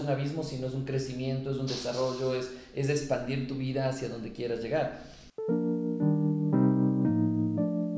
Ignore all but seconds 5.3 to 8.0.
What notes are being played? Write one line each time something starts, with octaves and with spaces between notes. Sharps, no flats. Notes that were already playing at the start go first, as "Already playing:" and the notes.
A4
F3 A#3 D4 A#4
D#3 G3 D4
C3 G3 C4 D#4
A2 F3 A#3 D#4
F3 A3 D4 D5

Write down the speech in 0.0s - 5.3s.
un abismo, sino es un crecimiento, es un desarrollo, es, es expandir tu vida hacia donde quieras llegar.